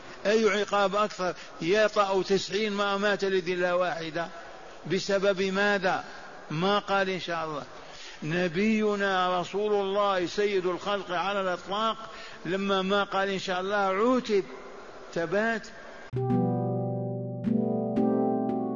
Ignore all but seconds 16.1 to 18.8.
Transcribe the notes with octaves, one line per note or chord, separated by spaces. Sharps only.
B2 G4
F3 G3 B3
G3 A3 B3
A3 C4 D#4 G4
F#4